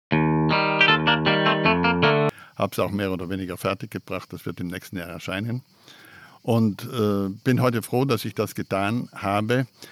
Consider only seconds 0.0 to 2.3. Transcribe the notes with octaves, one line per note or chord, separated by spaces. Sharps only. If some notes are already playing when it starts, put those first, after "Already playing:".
D#2
D#3 G3
G4
D#2 F4 A4
A#3 D4
D#3 G3 A#3
A3 C4
F2 A3
A#3
D3 A3 A#3